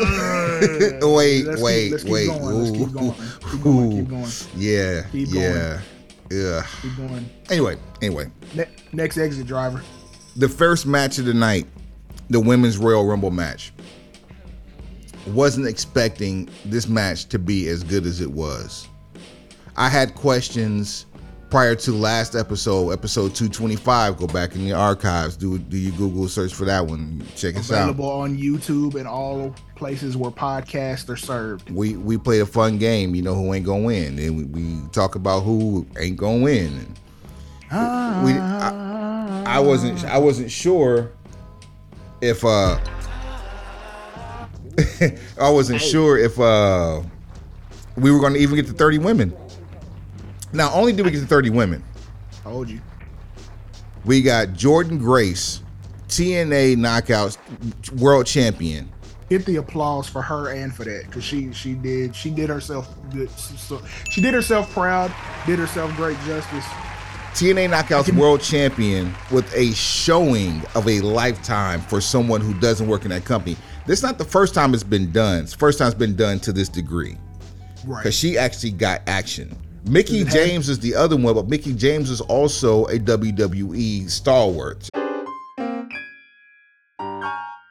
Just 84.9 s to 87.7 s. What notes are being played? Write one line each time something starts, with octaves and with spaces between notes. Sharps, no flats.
C#4 D4 G4 G#4 B4 C5
C6
A#3 C4
G#6 D7 D#7
G2 G4 A#5
G#5 A#5 C#6 F6 G6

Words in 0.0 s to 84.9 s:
Uh, wait, let's keep- wait, keep wait. going, let's keep going, keep going, keep going. Yeah, Keep going. yeah, yeah. Keep going. Anyway, anyway, Ne- next exit driver. the first match of the night, the women's Royal Rumble match. Wasn't expecting this match to be as good as it was. I had questions prior to last episode, episode 225. Go back in the archives. Do do you Google search for that one? Check us out. Available on YouTube and all places where podcasts are served. we we played a fun game. You know who ain't gonna win, and we, we talk about who ain't gonna win. And we I, I wasn't I wasn't sure if uh I wasn't sure if uh we were gonna even get to 30 women. Not only did we get to 30 women, Told you. we got Jordynne Grace, TNA Knockouts World Champion. Hit the applause for her and for that because she she did she did herself good. So she did herself proud. Did herself great justice. TNA Knockouts World Champion with a showing of a lifetime for someone who doesn't work in that company. This is not the first time it's been done. It's the first time it's been done to this degree Right. because she actually got action. Mickie James is the other one, but Mickie James is also a WWE stalwart.